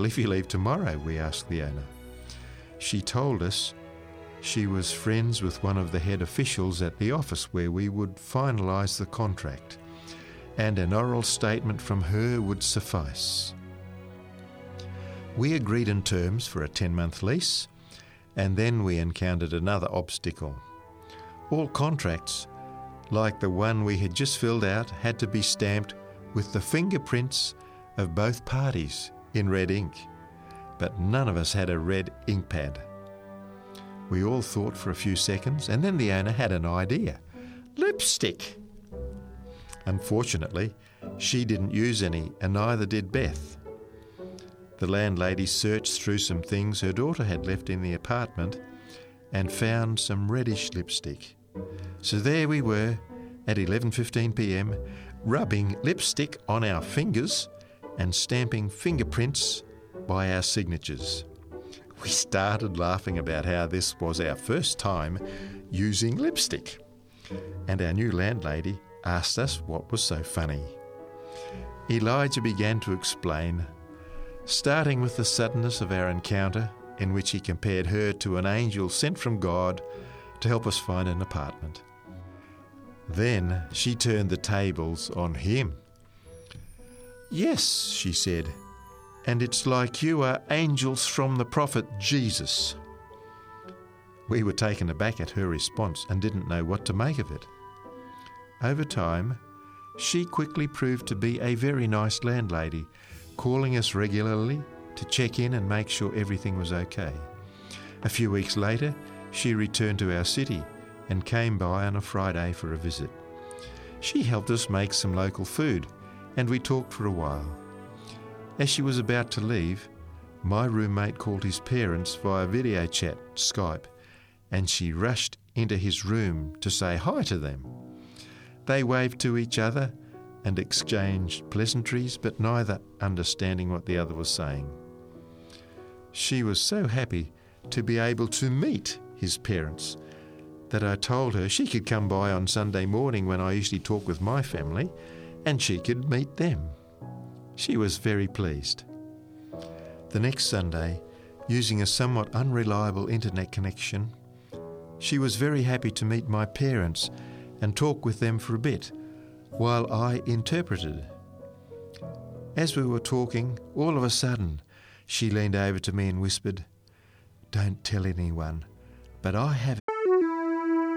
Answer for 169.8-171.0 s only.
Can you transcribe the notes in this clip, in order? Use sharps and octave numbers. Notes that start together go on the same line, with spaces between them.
A4
F#4
E4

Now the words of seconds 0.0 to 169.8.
if you leave tomorrow? we asked the owner. She told us she was friends with one of the head officials at the office where we would finalise the contract, and an oral statement from her would suffice. We agreed in terms for a 10 month lease, and then we encountered another obstacle. All contracts, like the one we had just filled out, had to be stamped with the fingerprints of both parties in red ink, but none of us had a red ink pad. We all thought for a few seconds, and then the owner had an idea lipstick. Unfortunately, she didn't use any, and neither did Beth. The landlady searched through some things her daughter had left in the apartment and found some reddish lipstick. So there we were at 11:15 p.m. rubbing lipstick on our fingers and stamping fingerprints by our signatures. We started laughing about how this was our first time using lipstick. And our new landlady asked us what was so funny. Elijah began to explain, starting with the suddenness of our encounter, in which he compared her to an angel sent from God to help us find an apartment. Then she turned the tables on him. Yes, she said, and it's like you are angels from the prophet Jesus. We were taken aback at her response and didn't know what to make of it. Over time, she quickly proved to be a very nice landlady, calling us regularly to check in and make sure everything was okay. A few weeks later, she returned to our city and came by on a Friday for a visit. She helped us make some local food, and we talked for a while. As she was about to leave, my roommate called his parents via video chat, Skype, and she rushed into his room to say hi to them. They waved to each other and exchanged pleasantries, but neither understanding what the other was saying. She was so happy to be able to meet his parents that I told her she could come by on Sunday morning when I usually talk with my family and she could meet them. She was very pleased. The next Sunday, using a somewhat unreliable internet connection, she was very happy to meet my parents and talk with them for a bit while I interpreted. As we were talking, all of a sudden, she leaned over to me and whispered, Don't tell anyone, but I have